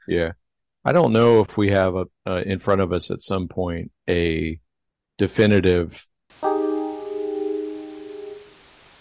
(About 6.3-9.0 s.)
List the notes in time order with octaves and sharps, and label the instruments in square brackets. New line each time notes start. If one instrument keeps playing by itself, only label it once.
[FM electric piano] D#4 G4 G#4